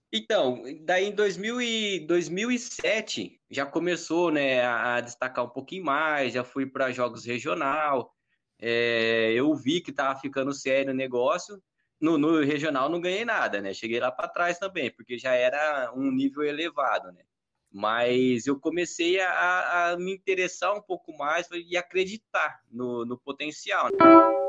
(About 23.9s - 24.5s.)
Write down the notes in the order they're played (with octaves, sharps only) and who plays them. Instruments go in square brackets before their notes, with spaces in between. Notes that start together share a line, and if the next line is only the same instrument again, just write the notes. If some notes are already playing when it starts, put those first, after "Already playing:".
Already playing: [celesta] G4
[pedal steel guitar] E4 [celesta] C#5 G5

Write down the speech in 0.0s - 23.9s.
Então, daí em 2000 e 2007 já começou né, a destacar um pouquinho mais, já fui para jogos regional, é, eu vi que estava ficando sério o negócio, no, no, regional não ganhei nada, né, cheguei lá para trás também, porque já era um nível elevado, né. Mas eu comecei a, a me interessar um pouco mais e acreditar no, no potencial.